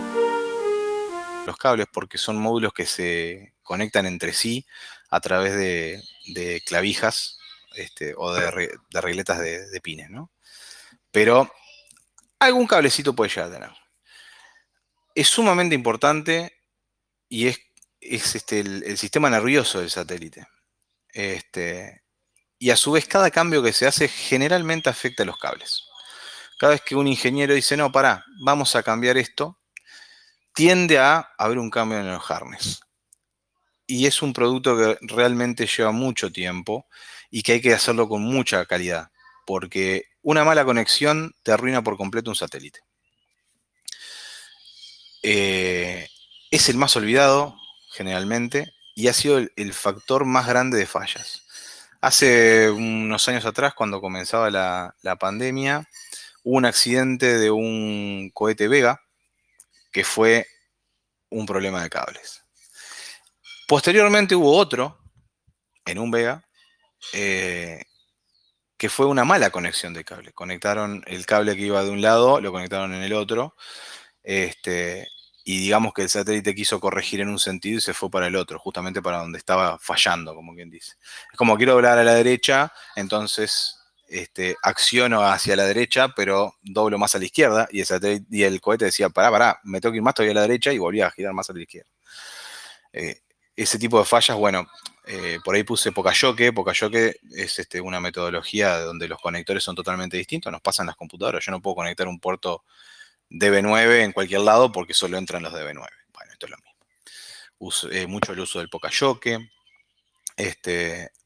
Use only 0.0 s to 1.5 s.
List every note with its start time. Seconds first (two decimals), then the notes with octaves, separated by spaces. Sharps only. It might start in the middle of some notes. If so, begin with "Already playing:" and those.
Already playing: G3 A#3 D4
0.10 A#4
0.60 G#4
1.10 F4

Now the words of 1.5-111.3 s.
los cables porque son módulos que se conectan entre sí a través de, clavijas este, o de, regletas de, pines, ¿no? Pero algún cablecito puede llegar a tener. Es sumamente importante y es, este, el, sistema nervioso del satélite. Este, y a su vez cada cambio que se hace generalmente afecta a los cables. Cada vez que un ingeniero dice, no, pará, vamos a cambiar esto, tiende a haber un cambio en los harness. Y es un producto que realmente lleva mucho tiempo y que hay que hacerlo con mucha calidad, porque una mala conexión te arruina por completo un satélite. Eh, es el más olvidado, generalmente, y ha sido el factor más grande de fallas. Hace unos años atrás, cuando comenzaba la, pandemia, hubo un accidente de un cohete Vega que fue un problema de cables. Posteriormente hubo otro en un Vega eh, que fue una mala conexión de cable. Conectaron el cable que iba de un lado, lo conectaron en el otro. Este, y digamos que el satélite quiso corregir en un sentido y se fue para el otro, justamente para donde estaba fallando, como quien dice. Es como quiero doblar a la derecha, entonces este, acciono hacia la derecha, pero doblo más a la izquierda, y el, y el cohete decía, pará, pará, me tengo que ir más todavía a la derecha, y volvía a girar más a la izquierda. Eh, ese tipo de fallas, bueno, eh, por ahí puse Pocayoke. Pocayoke es este, una metodología donde los conectores son totalmente distintos, nos pasan las computadoras. Yo no puedo conectar un puerto DB9 en cualquier lado porque solo entran los DB9. Bueno, esto es lo mismo. Eh, mucho el uso del Pocayoke. Este,